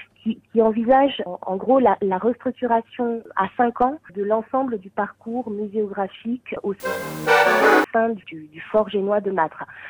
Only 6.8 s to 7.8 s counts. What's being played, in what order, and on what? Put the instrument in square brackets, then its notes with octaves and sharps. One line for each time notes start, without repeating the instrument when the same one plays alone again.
[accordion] F#2 G3 C5
D#2
A#4 B4 D5 F#5 G5 A5
F#3 A3 B3 C#5 D5
C#4 D#4 F#4 G#4 A4 B4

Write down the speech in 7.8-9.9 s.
sein du, fort génois de Mâtre.